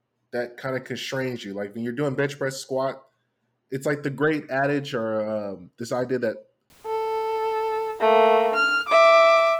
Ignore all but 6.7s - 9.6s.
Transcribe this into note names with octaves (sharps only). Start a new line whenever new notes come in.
A4
A3 A#3
F6
E5 D6